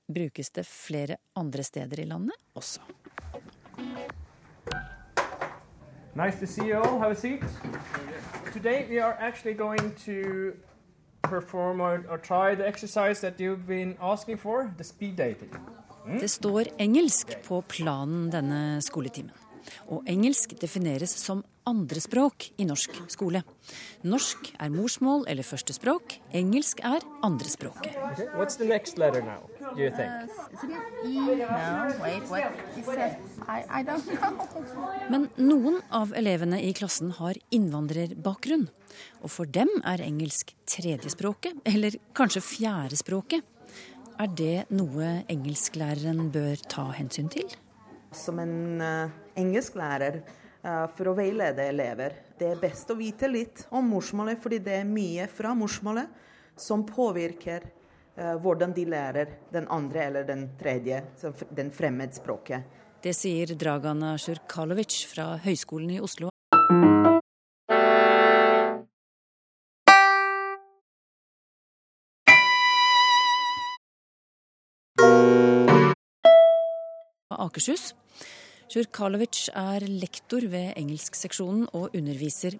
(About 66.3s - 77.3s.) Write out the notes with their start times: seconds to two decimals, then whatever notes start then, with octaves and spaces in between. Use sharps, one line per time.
66.53 E6
66.70 F3
66.82 G#2
67.05 E4
67.70 B2 G3 A3
69.88 G4
72.28 B5 B6 D7
74.99 B2 G4 A#4 F5
75.68 D3 F#3 A#3 F4 G4
76.25 E5